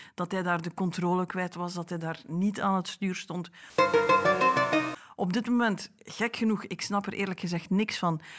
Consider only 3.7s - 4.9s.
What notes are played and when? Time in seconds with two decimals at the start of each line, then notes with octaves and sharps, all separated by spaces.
3.78 G2 C5
3.94 G2 A#4
4.09 G2 C5
4.25 F#3 D5
4.41 C4 C5
4.56 C3 D5
4.72 D#4 D#5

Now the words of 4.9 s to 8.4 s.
Op dit moment, gek genoeg, ik snap er eerlijk gezegd niks van.